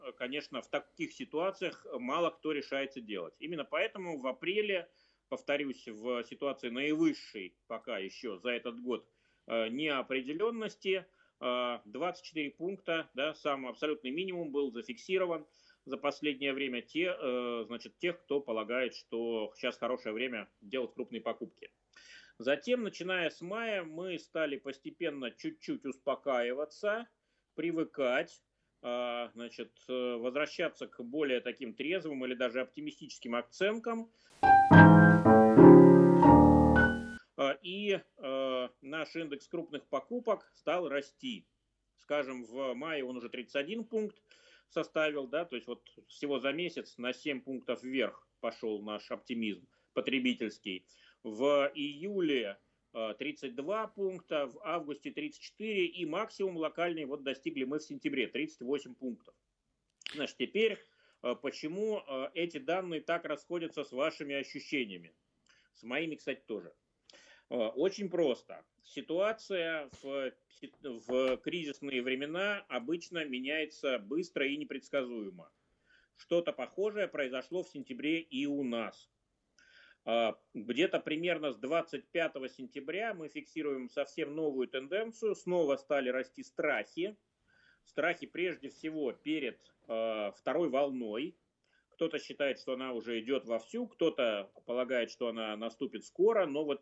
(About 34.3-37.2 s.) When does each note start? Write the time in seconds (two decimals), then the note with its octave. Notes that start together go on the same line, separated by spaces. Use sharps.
34.43 G5
34.71 G#2 E3 A#5 G6
35.25 A2
35.56 C#3 F3 D#4 G4 B5
36.22 D#1 D4 A#5
36.76 F#6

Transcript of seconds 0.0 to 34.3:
конечно, в таких ситуациях мало кто решается делать. Именно поэтому в апреле повторюсь, в ситуации наивысшей пока еще за этот год э, неопределенности. 24 э, пункта, да, самый абсолютный минимум был зафиксирован за последнее время те, э, значит, тех, кто полагает, что сейчас хорошее время делать крупные покупки. Затем, начиная с мая, мы стали постепенно чуть-чуть успокаиваться, привыкать, значит, возвращаться к более таким трезвым или даже оптимистическим оценкам.